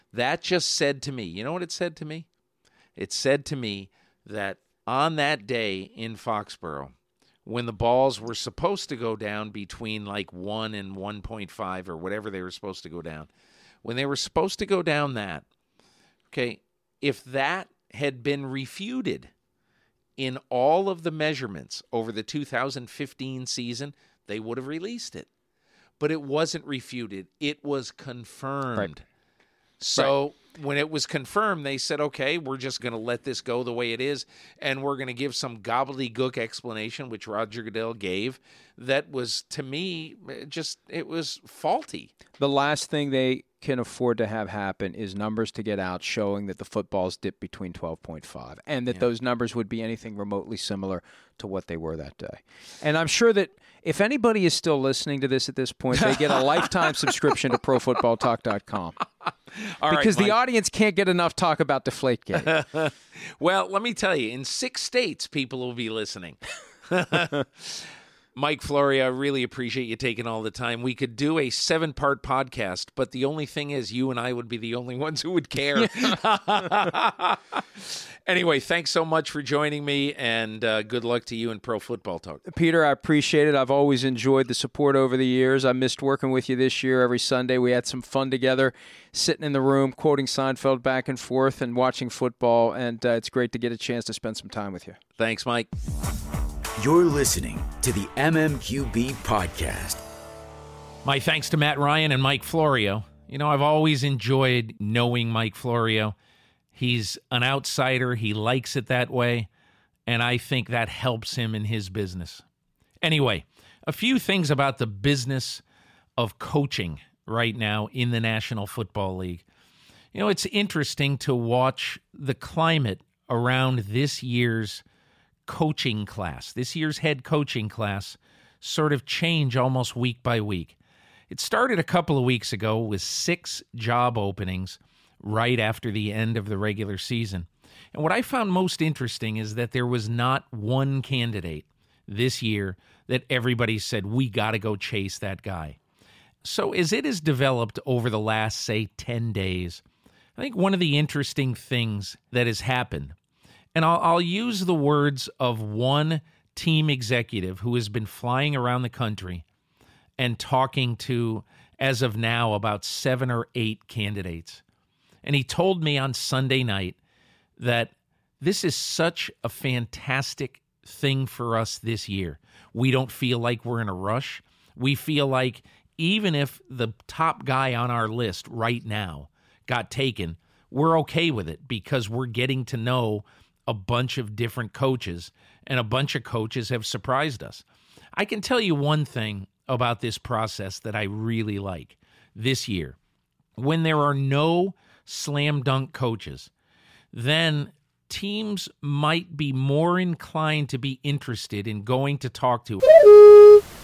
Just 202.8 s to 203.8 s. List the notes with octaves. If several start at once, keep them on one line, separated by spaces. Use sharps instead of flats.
C5
D#5
E5
D5
G#4